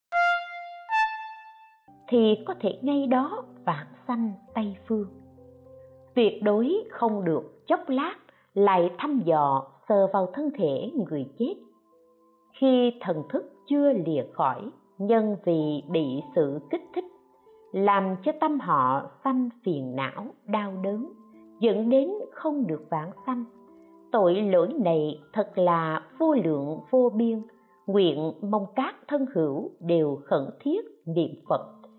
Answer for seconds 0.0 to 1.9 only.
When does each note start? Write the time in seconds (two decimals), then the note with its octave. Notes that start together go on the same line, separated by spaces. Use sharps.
0.14 F5
0.91 A5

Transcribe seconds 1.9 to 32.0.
thì có thể ngay đó vãng sanh tây phương. Tuyệt đối không được chốc lát lại thăm dò, sờ vào thân thể người chết. Khi thần thức chưa lìa khỏi, nhân vì bị sự kích thích làm cho tâm họ sanh phiền não, đau đớn, dẫn đến không được vãng sanh. Tội lỗi này thật là vô lượng, vô biên. Nguyện mong các thân hữu đều khẩn thiết niệm phật.